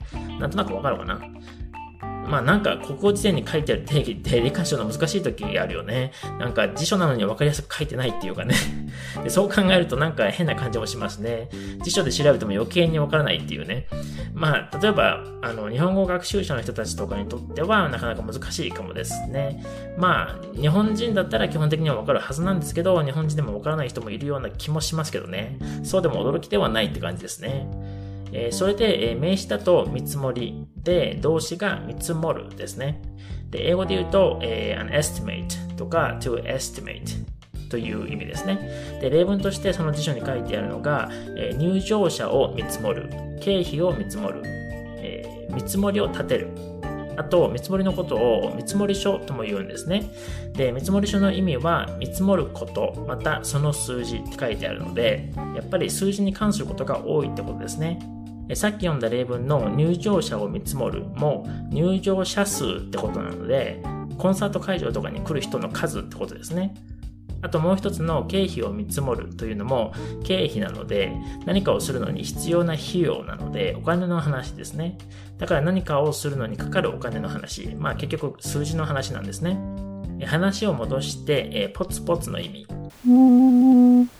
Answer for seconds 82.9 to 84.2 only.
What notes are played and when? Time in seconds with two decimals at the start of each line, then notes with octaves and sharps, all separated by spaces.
83.05 B3
83.17 C4
83.29 B3
83.40 C4
83.50 B3
83.62 C4
83.73 B3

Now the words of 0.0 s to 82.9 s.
なんとなくわかるかな？まあなんか国語辞典に書いてある定義って理解するの難しい時あるよね。なんか辞書なのに分かりやすく書いてないっていうかね。でそう考えるとなんか変な感じもしますね。辞書で調べても余計に分からないっていうね。まあ例えば、あの日本語学習者の人たちとかにとってはなかなか難しいかもですね。まあ日本人だったら基本的には分かるはずなんですけど、日本人でも分からない人もいるような気もしますけどね。そうでも驚きではないって感じですね。えー、それで、えー、名詞だと見積もりで、動詞が見積もるですね。で、英語で言うと、えー、an estimate とか to estimate という意味ですね。で、例文としてその辞書に書いてあるのが、えー、入場者を見積もる、経費を見積もる、えー、見積もりを立てる、あと、見積もりのことを見積書とも言うんですね。で、見積書の意味は、見積もること、またその数字って書いてあるので、やっぱり数字に関することが多いってことですね。さっき読んだ例文の入場者を見積もるも入場者数ってことなので、コンサート会場とかに来る人の数ってことですね。あともう一つの経費を見積もるというのも経費なので何かをするのに必要な費用なのでお金の話ですね。だから何かをするのにかかるお金の話。まあ結局数字の話なんですね。話を戻して、ポツポツの意味。